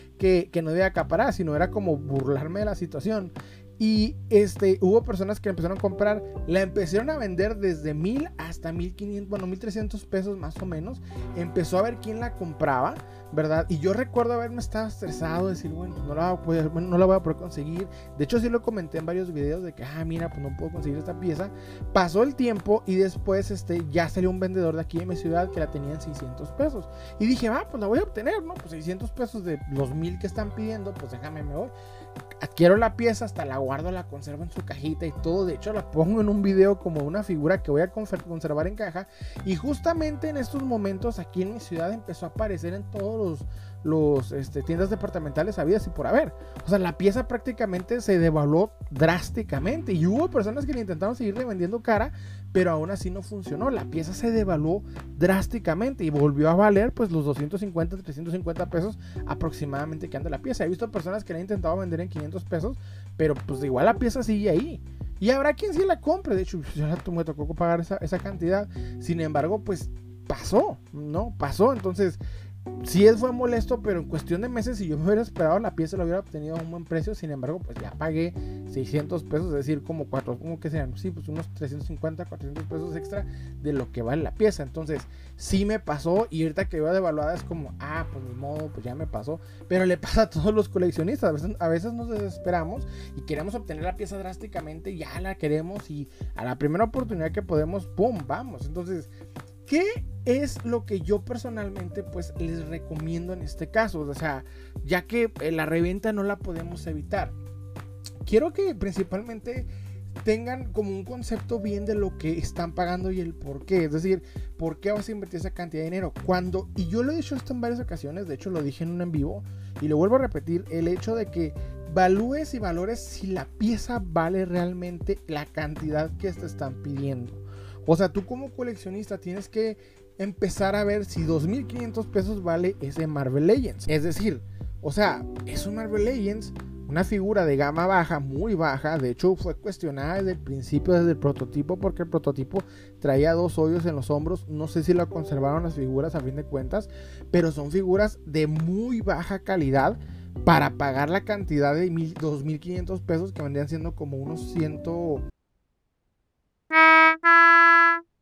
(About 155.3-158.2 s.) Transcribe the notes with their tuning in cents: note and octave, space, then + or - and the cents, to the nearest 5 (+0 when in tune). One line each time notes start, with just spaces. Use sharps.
E4 -45
E4 +30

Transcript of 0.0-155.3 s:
que, que no debía acaparar, sino era como burlarme de la situación. Y este, hubo personas que empezaron a comprar, la empezaron a vender desde mil hasta 1500, bueno, 1300 pesos más o menos. Empezó a ver quién la compraba, ¿verdad? Y yo recuerdo haberme estado estresado, decir, bueno, no la, voy a poder, conseguir. De hecho, sí lo comenté en varios videos de que, ah, mira, pues no puedo conseguir esta pieza. Pasó el tiempo y después este, ya salió un vendedor de aquí en mi ciudad que la tenía en 600 pesos. Y dije, ah, pues la voy a obtener, ¿no? Pues 600 pesos de los mil que están pidiendo, pues déjame, me voy. adquiero la pieza, hasta la guardo, la conservo en su cajita y todo. De hecho, la pongo en un video como una figura que voy a conservar en caja. Y justamente en estos momentos aquí en mi ciudad empezó a aparecer en todos los, los este, tiendas departamentales habidas y por haber. O sea, la pieza prácticamente se devaluó drásticamente. Y hubo personas que le intentaron seguir vendiendo cara, pero aún así no funcionó. La pieza se devaluó drásticamente y volvió a valer pues los 250, 350 pesos aproximadamente que anda la pieza. He visto personas que le han intentado vender en 500 pesos, pero pues igual la pieza sigue ahí. Y habrá quien sí la compre. De hecho, yo me tocó pagar esa, esa cantidad. Sin embargo, pues pasó, ¿no? Pasó. Entonces, sí fue molesto, pero en cuestión de meses, si yo me hubiera esperado, la pieza la hubiera obtenido a un buen precio. Sin embargo, pues ya pagué 600 pesos, es decir, como cuatro, como que sean, sí, pues unos 350, 400 pesos extra de lo que vale la pieza. Entonces, sí me pasó y ahorita que veo devaluada es como, ah, pues ni modo, pues ya me pasó. Pero le pasa a todos los coleccionistas. A veces, a veces nos desesperamos y queremos obtener la pieza drásticamente, ya la queremos y a la primera oportunidad que podemos, ¡pum! Vamos. Entonces, ¿qué es lo que yo personalmente pues les recomiendo en este caso. O sea, ya que eh, la reventa no la podemos evitar. Quiero que principalmente tengan como un concepto bien de lo que están pagando y el por qué. Es decir, por qué vas a invertir esa cantidad de dinero. Cuando, y yo lo he dicho esto en varias ocasiones, de hecho lo dije en un en vivo y lo vuelvo a repetir, el hecho de que valúes y valores si la pieza vale realmente la cantidad que te están pidiendo. O sea, tú como coleccionista tienes que empezar a ver si 2.500 pesos vale ese Marvel Legends. Es decir, o sea, es un Marvel Legends, una figura de gama baja, muy baja. De hecho, fue cuestionada desde el principio, desde el prototipo, porque el prototipo traía dos hoyos en los hombros. No sé si lo conservaron las figuras a fin de cuentas, pero son figuras de muy baja calidad para pagar la cantidad de 2.500 pesos que vendrían siendo como unos 100,